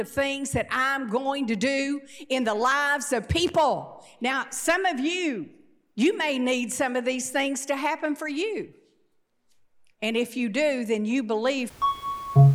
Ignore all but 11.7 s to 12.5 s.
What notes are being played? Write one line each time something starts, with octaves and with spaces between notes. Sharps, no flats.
C#6
C#3